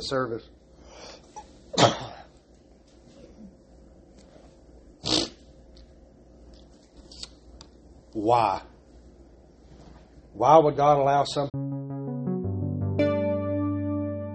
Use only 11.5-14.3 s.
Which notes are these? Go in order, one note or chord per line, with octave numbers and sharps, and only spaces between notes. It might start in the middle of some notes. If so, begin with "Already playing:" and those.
C#3
C#3
C#3
B3
F#3
G2
D3
G2
A3 D4 D5